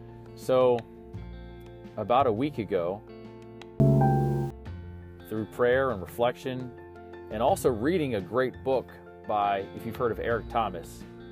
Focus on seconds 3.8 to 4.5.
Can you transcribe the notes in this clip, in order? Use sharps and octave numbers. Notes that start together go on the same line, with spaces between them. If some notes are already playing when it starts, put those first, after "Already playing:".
Already playing: C#2 C#3 F#3 A3 E5
G5